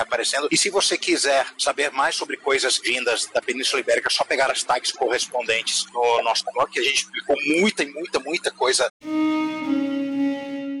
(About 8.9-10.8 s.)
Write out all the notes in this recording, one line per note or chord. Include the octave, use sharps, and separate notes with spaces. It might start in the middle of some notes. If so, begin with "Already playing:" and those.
D#4
C#4
C#4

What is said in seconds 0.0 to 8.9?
aparecendo. E se você quiser saber mais sobre coisas vindas da Península Ibérica, é só pegar as tags correspondentes no nosso blog, que a gente explicou muita e muita, muita coisa